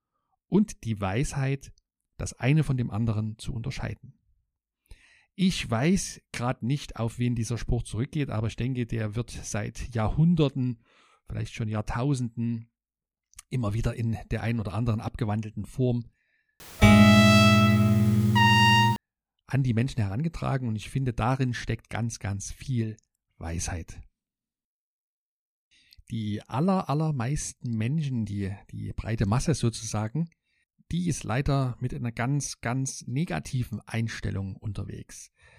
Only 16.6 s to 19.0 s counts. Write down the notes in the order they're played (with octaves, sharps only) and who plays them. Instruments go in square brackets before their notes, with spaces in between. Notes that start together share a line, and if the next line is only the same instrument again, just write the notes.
[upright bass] G2 [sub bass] A#2 [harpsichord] G#3 [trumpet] E5
[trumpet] A#5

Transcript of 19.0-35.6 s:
an die Menschen herangetragen und ich finde, darin steckt ganz, ganz viel Weisheit. Die aller, allermeisten Menschen, die, die breite Masse sozusagen, die ist leider mit einer ganz, ganz negativen Einstellung unterwegs.